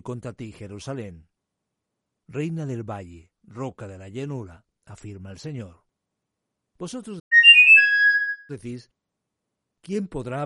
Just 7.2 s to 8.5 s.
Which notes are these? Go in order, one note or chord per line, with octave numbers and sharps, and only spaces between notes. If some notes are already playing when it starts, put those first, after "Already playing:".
A#6
F7
D#7
E7
G#6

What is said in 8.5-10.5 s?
decís, ¿quién podrá